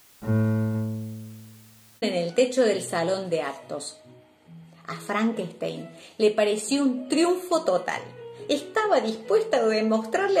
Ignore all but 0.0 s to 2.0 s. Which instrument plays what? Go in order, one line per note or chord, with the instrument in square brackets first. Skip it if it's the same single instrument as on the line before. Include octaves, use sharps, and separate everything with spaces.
[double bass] A2